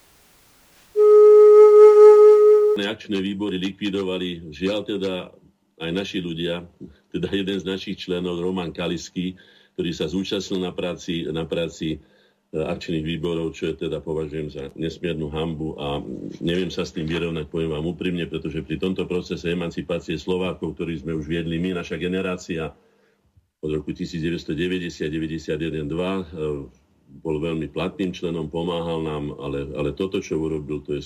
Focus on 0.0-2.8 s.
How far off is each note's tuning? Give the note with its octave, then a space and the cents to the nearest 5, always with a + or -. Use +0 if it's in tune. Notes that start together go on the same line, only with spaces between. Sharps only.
G#4 +25